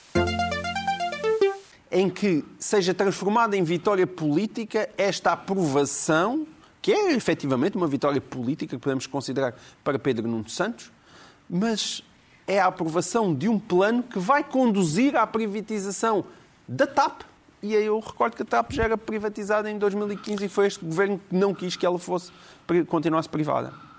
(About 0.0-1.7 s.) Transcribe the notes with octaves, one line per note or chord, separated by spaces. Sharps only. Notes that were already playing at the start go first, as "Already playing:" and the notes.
F2 F3 A3 F5
F5
F5
D5
F5
G5
G5
F5
D5
A4
G4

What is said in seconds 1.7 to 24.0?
em que seja transformada em vitória política esta aprovação, que é efetivamente uma vitória política que podemos considerar para Pedro Nuno Santos, mas é a aprovação de um plano que vai conduzir à privatização da TAP. E aí eu recordo que a TAP já era privatizada em 2015 e foi este governo que não quis que ela fosse continuasse privada.